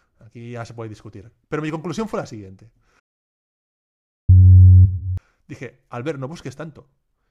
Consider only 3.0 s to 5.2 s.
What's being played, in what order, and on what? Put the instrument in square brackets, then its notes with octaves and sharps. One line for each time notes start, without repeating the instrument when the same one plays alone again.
[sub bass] F#2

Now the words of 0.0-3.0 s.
Aquí ya se puede discutir. Pero mi conclusión fue la siguiente.